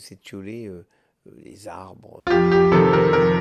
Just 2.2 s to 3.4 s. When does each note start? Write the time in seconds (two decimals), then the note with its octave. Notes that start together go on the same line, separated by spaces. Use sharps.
2.27 F4
2.30 F2 G4
2.52 G4
2.72 C3 D#3 A4
2.93 A#4
3.13 F2 A#4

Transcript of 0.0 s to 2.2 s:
s'étioler euh, les arbres,